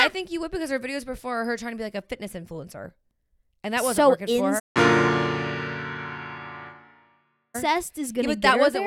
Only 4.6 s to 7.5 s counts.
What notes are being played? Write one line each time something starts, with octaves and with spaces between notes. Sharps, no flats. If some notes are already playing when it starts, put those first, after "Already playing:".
F#2 A#2 D3 F4 A#4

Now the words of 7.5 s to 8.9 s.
incest is Yeah, gonna. but that wasn't there?